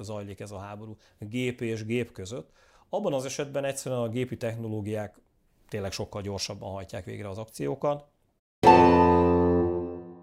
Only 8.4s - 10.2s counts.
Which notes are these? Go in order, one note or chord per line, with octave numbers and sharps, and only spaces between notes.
F2 B3 A5